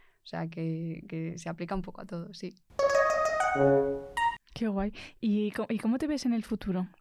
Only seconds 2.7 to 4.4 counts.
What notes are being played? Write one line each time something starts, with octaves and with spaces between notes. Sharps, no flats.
C#5
C#5
D#5
D#5
D#5
F#5
C#3
A#5